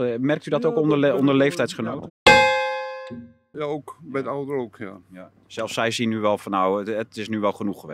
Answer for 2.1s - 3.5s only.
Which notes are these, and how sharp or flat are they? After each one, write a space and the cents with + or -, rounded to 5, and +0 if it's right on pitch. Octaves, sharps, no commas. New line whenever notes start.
C5 +0 G#5 +25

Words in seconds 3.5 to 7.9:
Ja, ook. Bij de ouderen ook, ja. Ja. Zelfs zij zien nu wel van nou, het, het is nu wel genoeg ja.